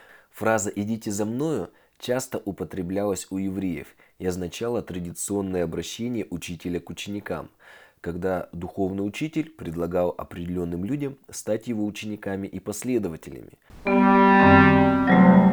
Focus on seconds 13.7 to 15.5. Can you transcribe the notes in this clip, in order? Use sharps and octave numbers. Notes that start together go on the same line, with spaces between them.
G3 B3
F#2 D#3 C4
E2 C3 F#3 G3 A3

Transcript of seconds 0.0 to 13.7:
Фраза «идите за Мною» часто употреблялась у евреев и означала традиционное обращение учителя к ученикам, когда духовный учитель предлагал определенным людям стать его учениками и последователями.